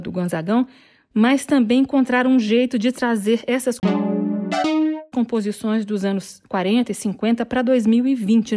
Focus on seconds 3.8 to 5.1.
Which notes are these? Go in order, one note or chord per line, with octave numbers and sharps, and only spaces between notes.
F#3 G#3 D4
D4 E5 F#5 G5
D#4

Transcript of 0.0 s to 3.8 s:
do Gonzagão, mas também encontraram um jeito de trazer essas